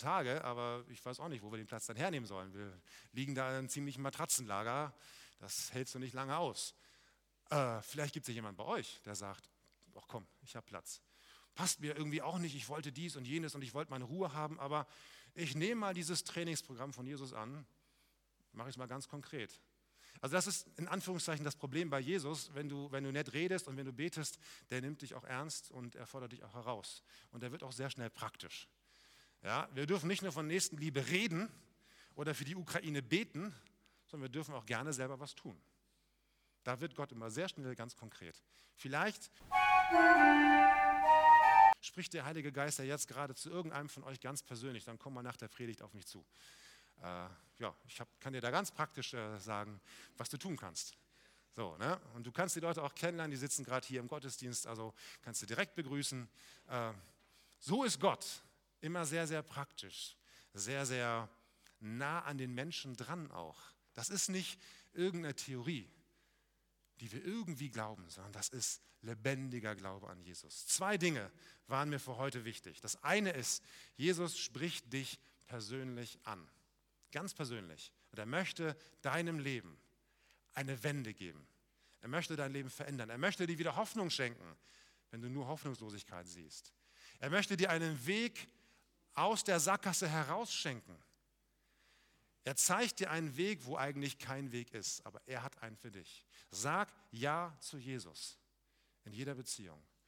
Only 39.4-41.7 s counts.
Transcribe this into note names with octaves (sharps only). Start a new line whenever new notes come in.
F#5 G#5 C#6
E4 F4 F#6
D4 G5
D#5 A#5
G5 A5